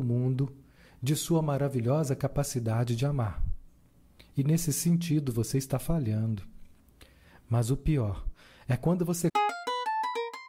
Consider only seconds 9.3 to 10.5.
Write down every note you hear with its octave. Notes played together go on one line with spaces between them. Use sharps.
G#4
F5
B4
A5
B5
A#4
C6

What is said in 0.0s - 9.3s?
o mundo de sua maravilhosa capacidade de amar. E nesse sentido você está falhando. Mas o pior é quando você